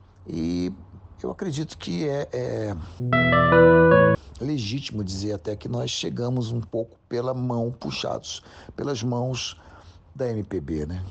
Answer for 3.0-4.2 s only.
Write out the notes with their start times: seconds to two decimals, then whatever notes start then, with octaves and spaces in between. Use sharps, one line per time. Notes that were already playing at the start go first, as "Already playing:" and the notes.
Already playing: B2
3.12 E2 E5
3.32 D5
3.52 E3 B4
3.91 A2 C#5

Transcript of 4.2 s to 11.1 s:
legítimo dizer até que nós chegamos um pouco pela mão, puxados pelas mãos da MPB, né?